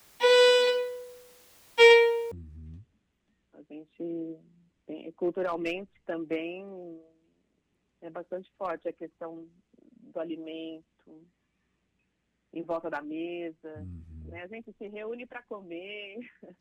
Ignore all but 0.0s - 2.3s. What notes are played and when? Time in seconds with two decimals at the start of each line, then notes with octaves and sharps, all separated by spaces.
0.21 B4
1.78 A#4